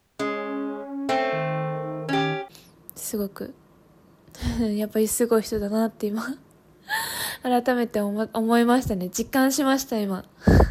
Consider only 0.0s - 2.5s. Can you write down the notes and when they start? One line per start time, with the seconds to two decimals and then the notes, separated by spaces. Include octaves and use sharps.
0.19 G#3 C#4
1.09 A3 C4
1.33 D#3
2.09 C#4 G4